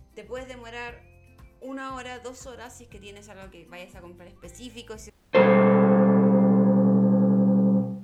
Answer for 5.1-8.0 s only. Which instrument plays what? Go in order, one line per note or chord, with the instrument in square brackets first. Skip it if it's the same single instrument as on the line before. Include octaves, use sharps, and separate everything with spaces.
[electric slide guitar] B2 G3 G#3 A4 C5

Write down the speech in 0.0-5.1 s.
te puedes demorar una hora, dos horas si es que tienes algo que vayas a comprar específico, si